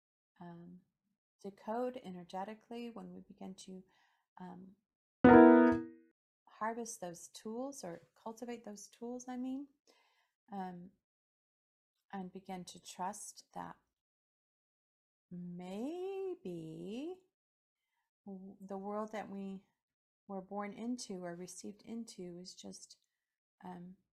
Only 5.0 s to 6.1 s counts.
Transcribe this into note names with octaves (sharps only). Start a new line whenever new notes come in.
B3 E4 A#4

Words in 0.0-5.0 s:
um, decode energetically when we begin to um,